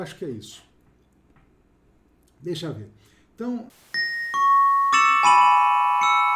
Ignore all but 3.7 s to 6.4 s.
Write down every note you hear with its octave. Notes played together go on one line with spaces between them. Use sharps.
A#6
C#6
D6 E6 A6 C#7 E7 F#7
G#5 B5 D#7 F#7
E6 C#7